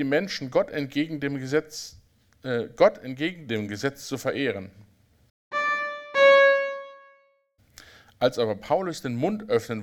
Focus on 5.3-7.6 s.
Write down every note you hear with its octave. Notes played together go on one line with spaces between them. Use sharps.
D5
C#5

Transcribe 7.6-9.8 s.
Als aber Paulus den Mund öffnen